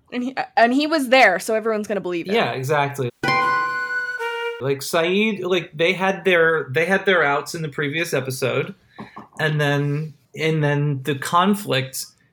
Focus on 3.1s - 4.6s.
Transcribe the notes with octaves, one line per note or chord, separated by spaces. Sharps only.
B4 G5 C6
F#6
A#4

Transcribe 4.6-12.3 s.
Like Saeed, like they had their they had their outs in the previous episode, and then and then the conflict